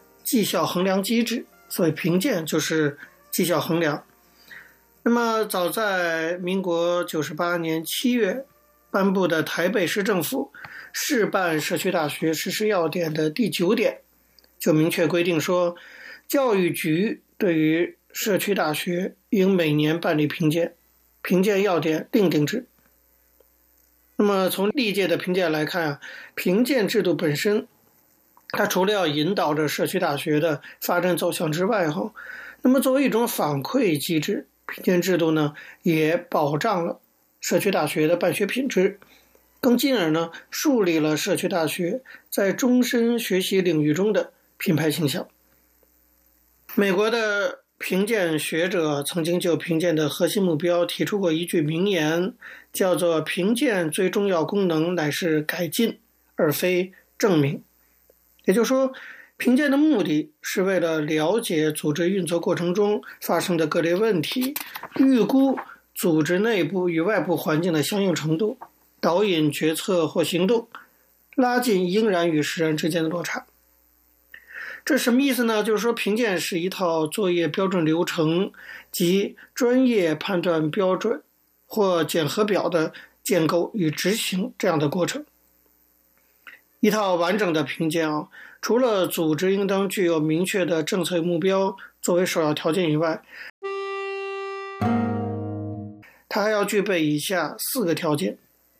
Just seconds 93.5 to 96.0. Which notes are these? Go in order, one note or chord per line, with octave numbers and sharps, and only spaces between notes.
G4
G#2 A#3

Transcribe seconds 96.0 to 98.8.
它还要具备以下四个条件：